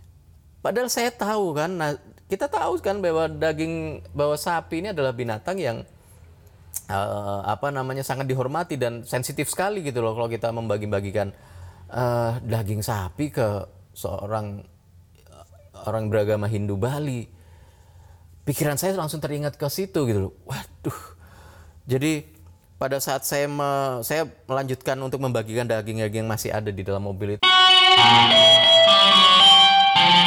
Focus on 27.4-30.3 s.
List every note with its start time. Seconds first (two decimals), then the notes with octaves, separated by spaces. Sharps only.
27.43 F#4
27.97 A#2
28.31 E5
28.64 E5
28.87 G3
29.12 F#3
29.40 G5
29.96 F3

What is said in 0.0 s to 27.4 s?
Padahal saya tahu kan, nah, kita tahu kan bahwa daging, bahwa sapi ini adalah binatang yang eh, apa namanya sangat dihormati dan sensitif sekali gitu loh kalau kita membagi-bagikan eh, daging sapi ke seorang eh, orang beragama Hindu Bali. Pikiran saya langsung teringat ke situ gitu loh. Waduh. Jadi pada saat saya me- saya melanjutkan untuk membagikan daging-daging yang masih ada di dalam mobil